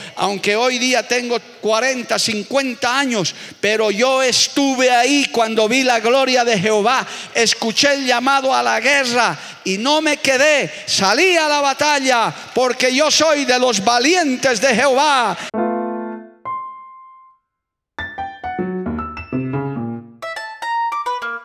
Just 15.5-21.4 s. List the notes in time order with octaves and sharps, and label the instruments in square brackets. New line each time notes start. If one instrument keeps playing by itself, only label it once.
[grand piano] A3 B3 F4
C6
[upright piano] A6
G5
F#5
F#3
D#2
E6
E7
C3
C#3
A#2
[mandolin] E5
A5
A#5
D6
B4
A#3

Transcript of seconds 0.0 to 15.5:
aunque hoy día tengo 40, 50 años, pero yo estuve ahí cuando vi la gloria de Jehová, escuché el llamado a la guerra y no me quedé, salí a la batalla porque yo soy de los valientes de Jehová.